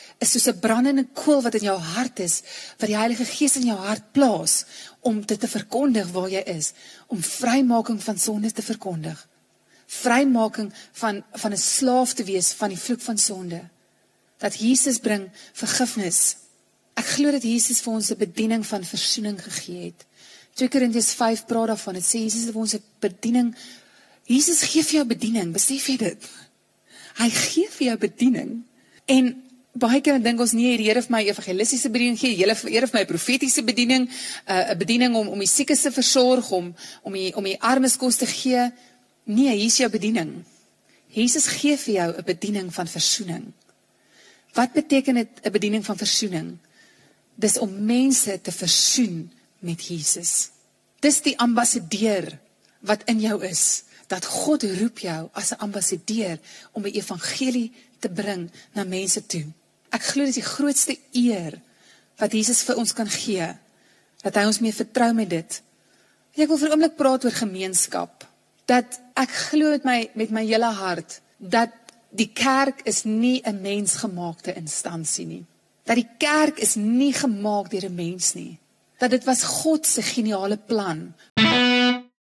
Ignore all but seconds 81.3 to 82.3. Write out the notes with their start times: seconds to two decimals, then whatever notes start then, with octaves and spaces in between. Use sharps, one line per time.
81.38 A3
81.44 E4
81.51 B3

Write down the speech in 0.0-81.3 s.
is soos 'n brandende kool wat in jou hart is, wat die Heilige Gees in jou hart plaas om dit te verkondig waar jy is, om vrymaking van sondes te verkondig. Vrymaking van van 'n slaaf te wees van die vloek van sonde. Dat Jesus bring vergifnis. Ek glo dat Jesus vir ons 'n bediening van verzoening gegee het. 2 Korintiërs 5 praat daarvan. Dit sê Jesus het ons 'n bediening. Jesus gee vir jou bediening, besef jy dit? Hy gee vir jou bediening. En baie keer dink ons nee, die Here het my evangelistiese bediening gee, die Here het my profetiese bediening, uh, 'n uh, bediening om om die siekes te versorg, om om die om die armes kos te gee. Nee, hier is jou bediening. Jesus gee vir jou 'n bediening van verzoening. Wat beteken dit 'n bediening van verzoening? Dis om mense te versoen met Jesus. Dis die ambassadeur wat in jou is. Dat God roep jou as 'n ambassadeur om die evangelie te bring na mense toe. Ek glo dis die grootste eer wat Jesus vir ons kan gee. Dat hy ons mee vertrou met dit. Ek wil vir 'n oomblik praat oor gemeenskap. Dat ek glo met my met my hele hart dat die kerk is nie 'n mensgemaakte instansie nie. dat die kerk is nie gemaak deur 'n mens nie. Dat dit was God se geniale plan